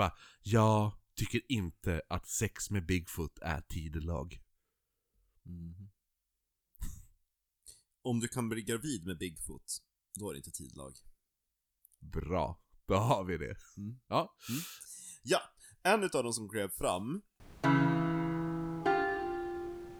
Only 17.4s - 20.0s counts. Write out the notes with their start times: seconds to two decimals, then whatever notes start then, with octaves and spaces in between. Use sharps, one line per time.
17.64 C#3 E3
18.85 F4 G4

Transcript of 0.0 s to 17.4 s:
Bara, jag tycker inte att sex med Bigfoot är tidelag. Mhm. Om du kan bli gravid med Bigfoot, då är det inte tidlag. Bra, då har vi det. Mm. Ja, Ja, en utav dem som klev fram